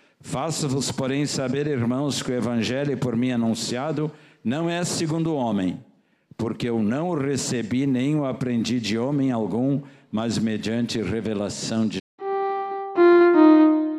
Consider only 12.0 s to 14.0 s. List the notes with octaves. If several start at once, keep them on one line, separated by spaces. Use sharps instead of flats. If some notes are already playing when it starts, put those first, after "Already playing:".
G4
F4
D#4